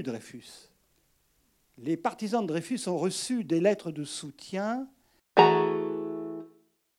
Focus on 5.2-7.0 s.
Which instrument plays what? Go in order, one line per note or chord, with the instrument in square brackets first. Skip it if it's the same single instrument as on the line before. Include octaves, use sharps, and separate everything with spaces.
[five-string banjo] E3 A3 F#4 G#4 A#5